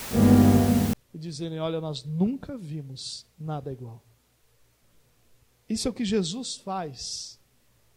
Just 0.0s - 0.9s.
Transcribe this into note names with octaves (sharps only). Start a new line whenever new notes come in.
G1 D#2 G3 G#3 A#3 B3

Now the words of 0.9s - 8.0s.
e dizerem: Olha, nós nunca vimos nada igual. Isso é o que Jesus faz